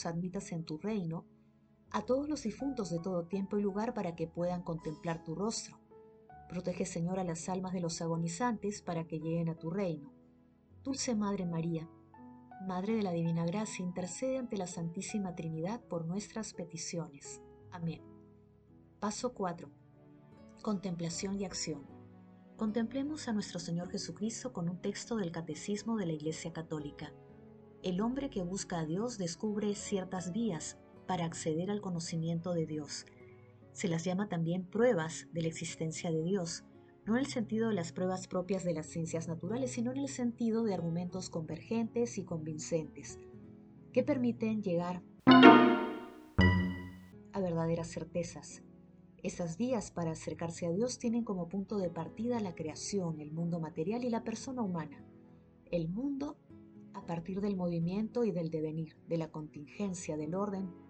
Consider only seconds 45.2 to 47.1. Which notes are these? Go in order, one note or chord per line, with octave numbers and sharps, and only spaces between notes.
C3 C4 F4 F#5
A3 B3 D#4 F4 F#4 A#4
F#2 B5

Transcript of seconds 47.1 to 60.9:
a verdaderas certezas. Esas vías para acercarse a Dios tienen como punto de partida la creación, el mundo material y la persona humana. El mundo a partir del movimiento y del devenir, de la contingencia, del orden